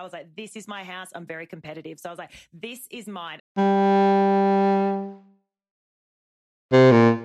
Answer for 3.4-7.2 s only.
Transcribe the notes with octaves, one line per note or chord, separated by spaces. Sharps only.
G3
C3
A#2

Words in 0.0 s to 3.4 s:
I was like, this is my house. I'm very competitive. So I was like, this is mine.